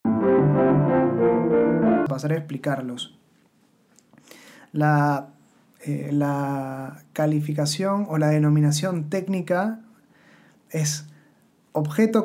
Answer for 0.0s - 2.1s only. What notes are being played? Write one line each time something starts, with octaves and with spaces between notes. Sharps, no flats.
A2
G3 C4 G4
D3
G3 C4 E4
D3
F3 C4
A#2
F3 A#3
E3
A#3 D4
E3
A3 D4 F4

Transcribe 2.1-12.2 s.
pasar a explicarlos. La, eh, la calificación o la denominación técnica es objeto